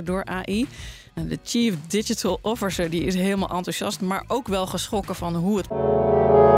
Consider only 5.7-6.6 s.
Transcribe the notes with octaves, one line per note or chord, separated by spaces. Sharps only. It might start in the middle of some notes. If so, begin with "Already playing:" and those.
Already playing: E2 C#3 F#3 A3
G4
G#4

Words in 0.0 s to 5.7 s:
door AI. De Chief Digital Officer die is helemaal enthousiast, maar ook wel geschrokken van hoe het